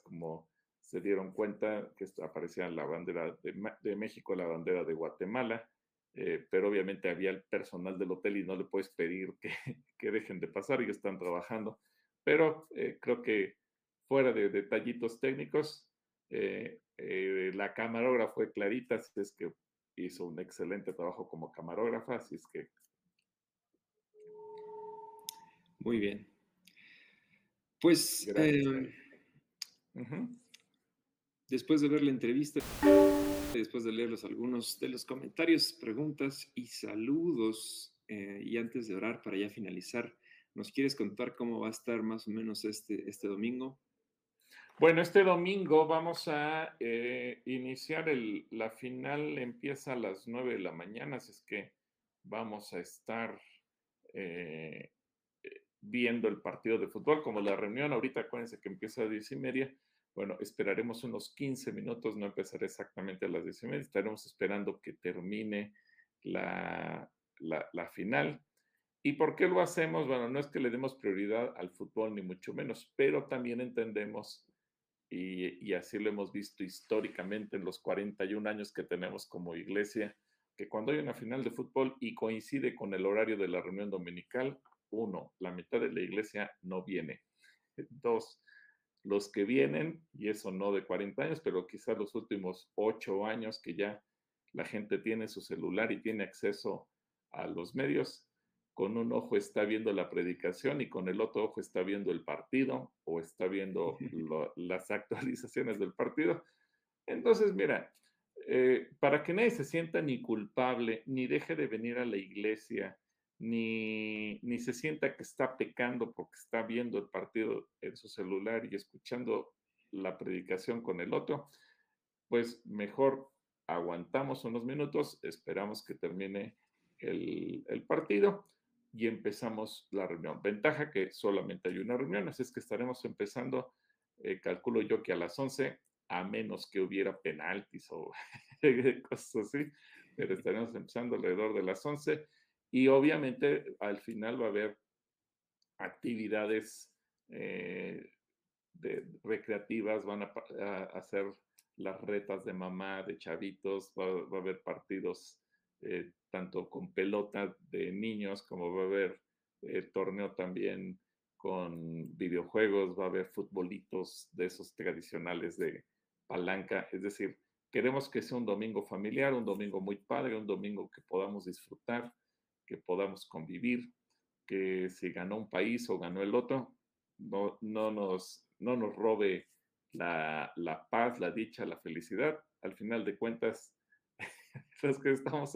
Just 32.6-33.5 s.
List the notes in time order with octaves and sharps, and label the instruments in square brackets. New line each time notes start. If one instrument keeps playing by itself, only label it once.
[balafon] D4 G4 D5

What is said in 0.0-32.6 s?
como se dieron cuenta que aparecía la bandera de, México, la bandera de Guatemala, eh, pero obviamente había el personal del hotel y no le puedes pedir que, que dejen de pasar, y están trabajando. Pero eh, creo que fuera de detallitos técnicos, eh, la camarógrafa fue clarita, así es que hizo un excelente trabajo como camarógrafa, así es que... Muy bien. Pues eh, después de ver la entrevista